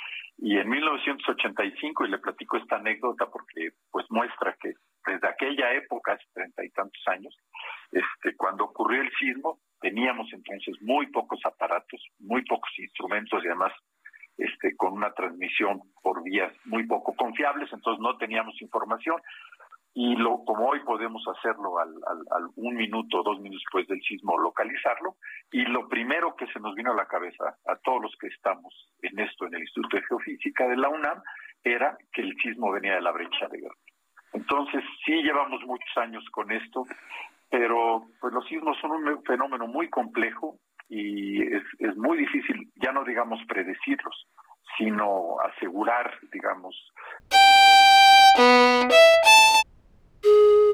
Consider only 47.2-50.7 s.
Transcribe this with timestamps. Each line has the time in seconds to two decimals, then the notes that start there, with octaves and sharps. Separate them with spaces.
47.32 G5
48.37 B3
48.91 E5
49.24 A5
50.24 G#4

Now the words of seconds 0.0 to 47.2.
y en 1985, y le platico esta anécdota porque pues muestra que desde aquella época, hace treinta y tantos años, este, cuando ocurrió el sismo, teníamos entonces muy pocos aparatos, muy pocos instrumentos y además este, con una transmisión por vías muy poco confiables, entonces no teníamos información y lo, como hoy podemos hacerlo al, al, un minuto, dos minutos después del sismo, localizarlo, y lo primero que se nos vino a la cabeza a todos los que estamos en esto, en el Instituto de Geofísica de la UNAM, era que el sismo venía de la brecha de guerra. Entonces, sí llevamos muchos años con esto, pero pues los sismos son un fenómeno muy complejo y es, es muy difícil, ya no digamos predecirlos, sino asegurar, digamos,